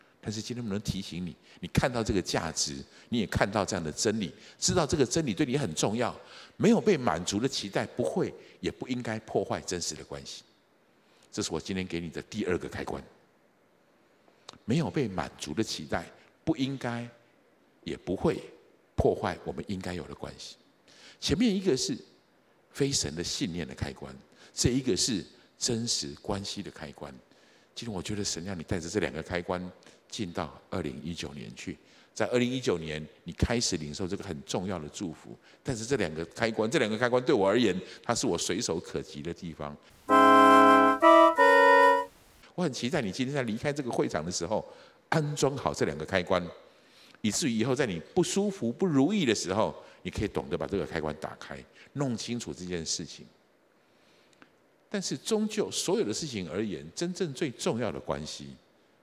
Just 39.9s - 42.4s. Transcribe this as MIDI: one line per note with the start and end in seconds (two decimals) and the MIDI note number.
40.09 40.91 44
40.09 40.91 61
40.09 40.91 76
40.09 40.91 79
40.09 40.91 84
41.02 41.28 64
41.02 41.28 75
41.02 41.28 76
41.02 41.28 83
41.02 41.28 86
41.37 42.00 61
41.37 42.00 70
41.37 42.00 71
41.37 42.00 82
41.37 42.00 83